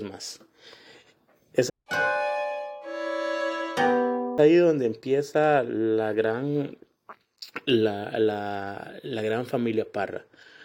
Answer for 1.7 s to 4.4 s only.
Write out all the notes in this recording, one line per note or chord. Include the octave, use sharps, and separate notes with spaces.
C5 D5 F#5 G#5
E4 C#5 D5
B3 G4 A#5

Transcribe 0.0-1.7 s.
más. Es